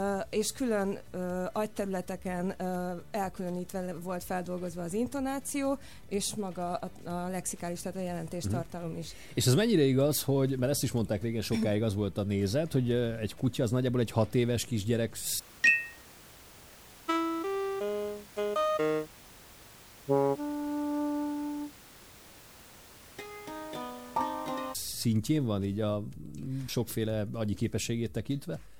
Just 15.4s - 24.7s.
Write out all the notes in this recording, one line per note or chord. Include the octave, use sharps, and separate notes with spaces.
A#6 D#7 E7
E4
G4
G#3
G#3
D#5
D#3
C#3
D4
G#4 G#5
D#4
B3 D5
C4 D#4 A5 A#5 D6
C4 D4
D#5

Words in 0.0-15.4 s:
és külön agyterületeken elkülönítve volt feldolgozva az intonáció, és maga a, a lexikális, tehát a jelentéstartalom is. És ez mennyire igaz, hogy, mert ezt is mondták régen sokáig, az volt a nézet, hogy egy kutya az nagyjából egy hat éves kisgyerek